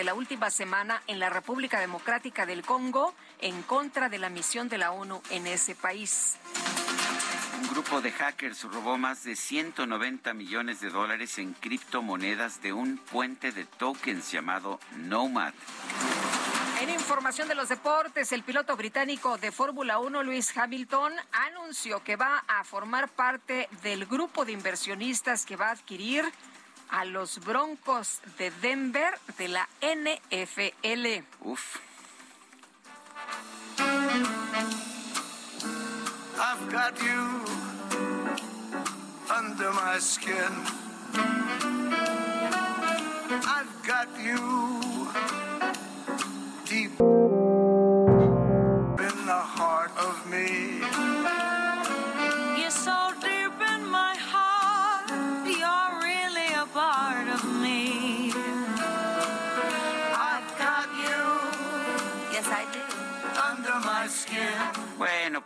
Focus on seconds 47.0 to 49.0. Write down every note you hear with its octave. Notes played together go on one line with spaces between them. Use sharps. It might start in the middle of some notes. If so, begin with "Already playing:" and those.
Already playing: F3 A#3 C4 G4
G3
C2 A#2 F3
G3